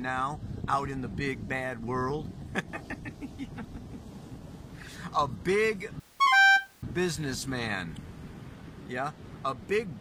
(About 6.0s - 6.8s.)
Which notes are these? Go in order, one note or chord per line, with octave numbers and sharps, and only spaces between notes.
C#6
C6
G5